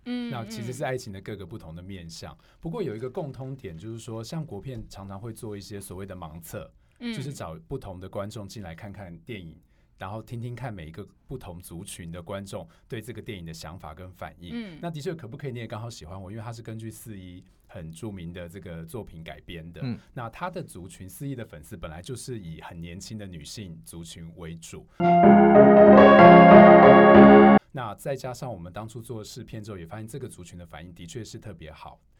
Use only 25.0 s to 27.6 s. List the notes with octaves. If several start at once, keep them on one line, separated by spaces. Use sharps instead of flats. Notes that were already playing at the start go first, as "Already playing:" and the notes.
Already playing: F3 F5
C#2
C#3 D#5
D#5
C#2
C5
C#5
F3 F5
C#2 D#5
C#3 C#5
C#2